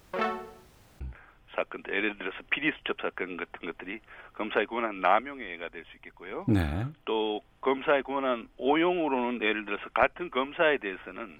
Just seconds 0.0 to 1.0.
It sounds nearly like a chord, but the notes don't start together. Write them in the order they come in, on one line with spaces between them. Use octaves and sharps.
F#3 A#3 A3 A4 F#4